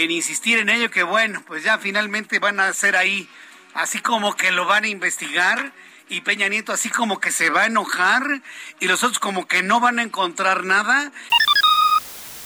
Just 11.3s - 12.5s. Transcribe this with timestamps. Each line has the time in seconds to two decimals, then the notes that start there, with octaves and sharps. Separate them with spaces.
11.32 A#5
11.40 A6
11.48 D6
11.55 G#6
11.63 D#6